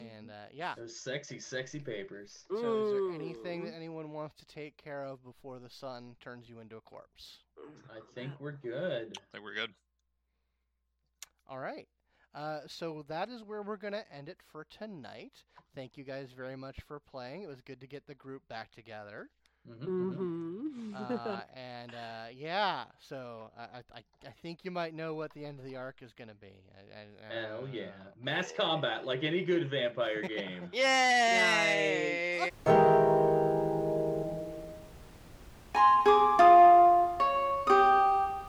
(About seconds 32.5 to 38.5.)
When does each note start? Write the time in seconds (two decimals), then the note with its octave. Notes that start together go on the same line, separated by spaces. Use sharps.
32.66 D#3 E3 G#3 G4 A#4
35.75 G#5 A#5 C6
36.06 G#4 D6
36.39 F4 D#6
37.20 C#5
37.67 G4 D#6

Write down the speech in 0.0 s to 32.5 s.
and uh, yeah. those sexy, sexy papers. So, is there anything that Mm. anyone wants to take care of before the sun turns you into a corpse? I think we're good. I think we're good. All right. Uh, so that is where we're going to end it for tonight. Thank you guys very much for playing. It was good to get the group back together. hmm Mhm. Uh, and uh, yeah, so I, I, I think you might know what the end of the arc is going to be. I, I, Hell uh, yeah. Mass combat, like any good vampire game. Yay!